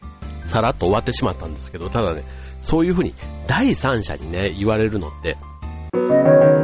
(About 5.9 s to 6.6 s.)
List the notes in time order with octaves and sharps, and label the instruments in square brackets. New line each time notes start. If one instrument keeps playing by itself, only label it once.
[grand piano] F#3 B3
[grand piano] C#3 F#3 [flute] D#5
[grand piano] D#3 [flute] C#5
[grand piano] D#3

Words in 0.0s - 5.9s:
さらっと終わってしまったんですけど、ただね、そういうふうに第三者にね、言われるのって、